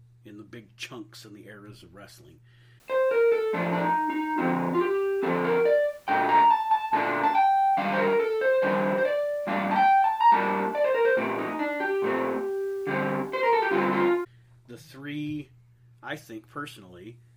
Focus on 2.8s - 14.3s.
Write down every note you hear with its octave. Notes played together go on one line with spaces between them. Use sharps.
C5
A#4
A4
A2 F3 A3 D4
D4
D#4
D#4
D3 F3 C4 F4
F4
G4
D3 F3 C4 A4
A#4
D5
A#2 A3 D4 G5
A#5
A5
A5
A#2 A3 D4 A5
A5
G5
D#3 G3 D4 F5
C5
A#4
A4
C5
D#3 G3 D4 C5
C5
D5
A2 G3 A#3 D4 F5
A5
G5
A5
A#5
A2 G3 A#3 D4 A5
D5
C5
A#4
C5
A#2 A3 C4 G4
D#4
D4
G4
A#2 A3 C4
D3 G3 C4
C5
A#4
A4
G4
D3 G3 C4 F4
F4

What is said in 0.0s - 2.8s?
in the big chunks and the eras of wrestling.